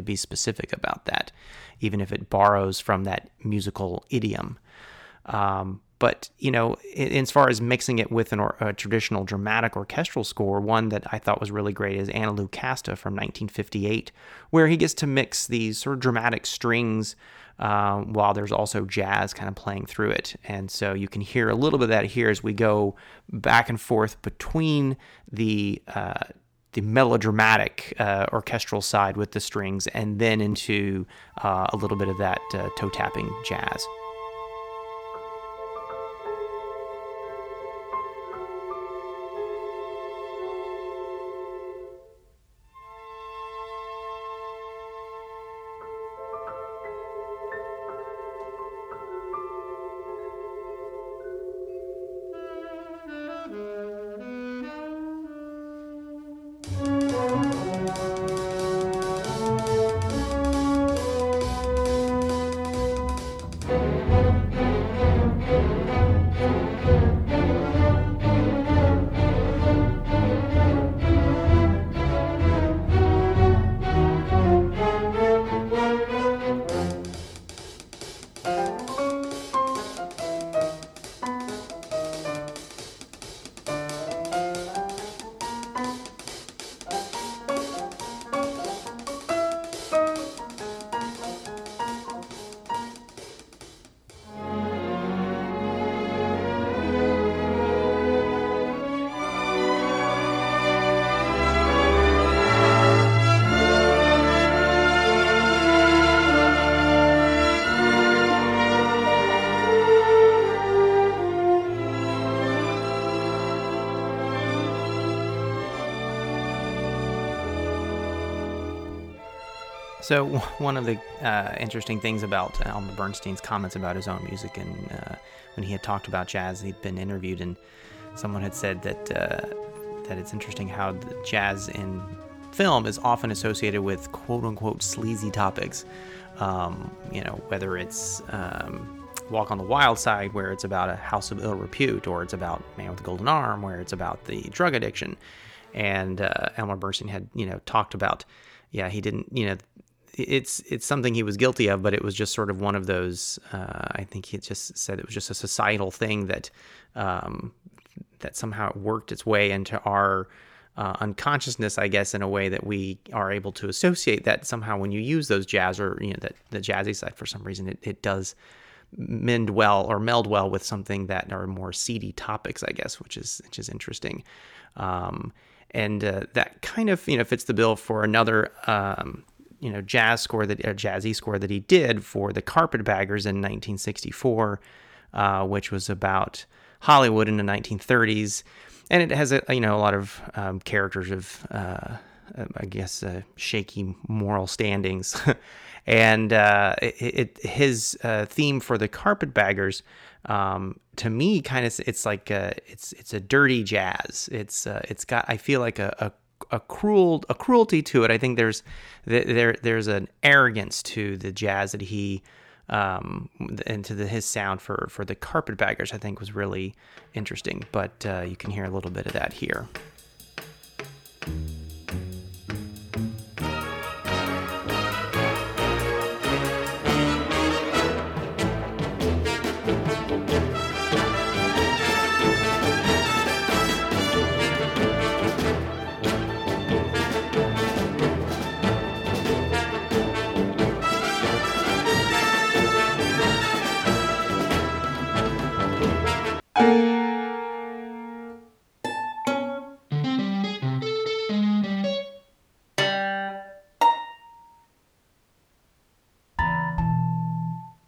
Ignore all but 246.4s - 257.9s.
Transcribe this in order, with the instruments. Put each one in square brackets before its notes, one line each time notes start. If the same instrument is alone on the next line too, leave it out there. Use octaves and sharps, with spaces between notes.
[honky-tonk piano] A#3 A4 A#4 F#5 G#5
[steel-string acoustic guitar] A5
C#4
[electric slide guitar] D3
C4
G3
G#4
C3
A4
A4
G#3
G3
C#5
[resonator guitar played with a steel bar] G3
[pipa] A#5
[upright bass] E2 C#3 [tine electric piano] A#5 B5 A6
[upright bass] B2 E3 [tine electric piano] A5